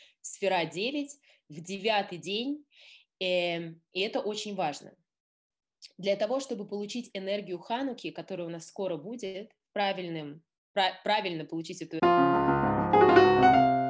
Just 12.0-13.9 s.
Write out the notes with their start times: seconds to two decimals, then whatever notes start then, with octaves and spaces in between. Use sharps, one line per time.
12.02 F3 F4
12.17 C#3
12.33 C#2
12.47 C#2
12.63 G#2
12.78 F3
12.93 G#2 G#4
13.01 F#4
13.08 G#2 F4
13.16 F#4
13.23 C#2
13.38 C3 F#5
13.53 C3 F5